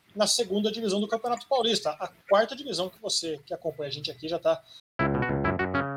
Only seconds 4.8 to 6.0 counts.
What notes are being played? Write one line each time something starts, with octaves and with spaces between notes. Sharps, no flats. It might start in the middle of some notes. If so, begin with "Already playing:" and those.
C#2 E4
B2
F#4
C#2
F#2 E4
F#2 F#4
C#3 C#4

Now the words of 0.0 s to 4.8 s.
na segunda divisão do Campeonato Paulista, a quarta divisão que você que acompanha a gente aqui já está